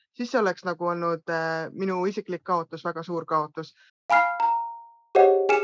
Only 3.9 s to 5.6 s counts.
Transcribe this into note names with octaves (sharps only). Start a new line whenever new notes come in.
F5 G#5 B5 F6 C7
A#5
G4 G#4 C5 C#5 D#5 F#5
G#4 G#5 F6 C#7 E7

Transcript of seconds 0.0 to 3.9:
siis see oleks nagu olnud äh, minu isiklik kaotus, väga suur kaotus.